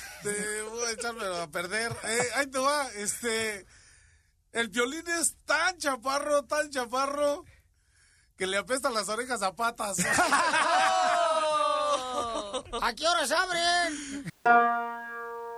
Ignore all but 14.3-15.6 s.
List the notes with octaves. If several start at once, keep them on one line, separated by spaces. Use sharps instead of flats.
A#3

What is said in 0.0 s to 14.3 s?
Te voy a echármelo a perder. Eh, ahí te va. Este. El violín es tan chaparro, tan chaparro. que le apestan las orejas a patas. ¿A qué horas abren?